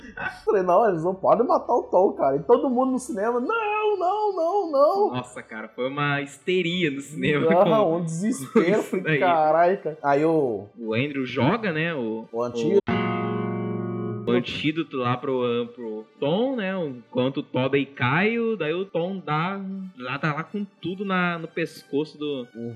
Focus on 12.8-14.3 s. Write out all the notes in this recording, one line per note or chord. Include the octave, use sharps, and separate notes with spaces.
A#2 F#3 G#3